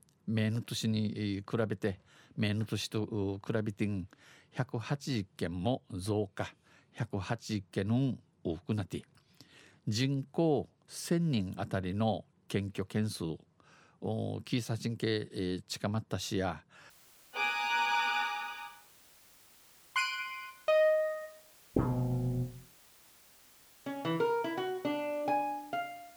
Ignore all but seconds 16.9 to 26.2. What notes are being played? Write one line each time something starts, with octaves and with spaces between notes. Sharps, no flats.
G#5 A#5 D6 D#6 F#6
C6 F#6 D7 D#7
D#5
F1 B2 C4
C#4
E3
A#4
E4
F#4
D4
G#5
F5